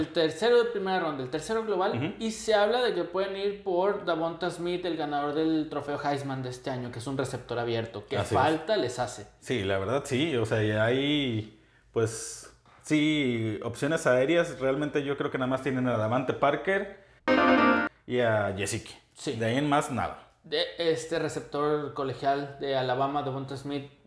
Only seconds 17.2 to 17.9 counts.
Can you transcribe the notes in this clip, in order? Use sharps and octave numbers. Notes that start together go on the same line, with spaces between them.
C4 D#4
D4 F4
C4 D#4
A#3 D4